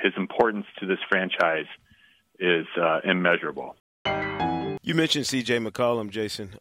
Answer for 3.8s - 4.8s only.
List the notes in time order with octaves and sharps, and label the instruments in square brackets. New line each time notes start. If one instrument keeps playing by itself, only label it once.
[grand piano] G#1 G3 F#7 [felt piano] D#4 G5 C7
[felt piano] B6
[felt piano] F2 E3 F#5 [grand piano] G#5
[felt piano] D3 G3